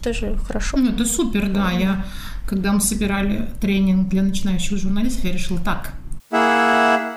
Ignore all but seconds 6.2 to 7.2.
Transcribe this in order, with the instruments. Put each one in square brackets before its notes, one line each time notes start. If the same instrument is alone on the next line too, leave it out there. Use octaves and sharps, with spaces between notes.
[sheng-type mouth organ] A#3 E4 G#4 E5 F#5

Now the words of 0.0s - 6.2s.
Это же хорошо. Ну, это супер, да. Я, когда мы собирали тренинг для начинающих журналистов, я решила так.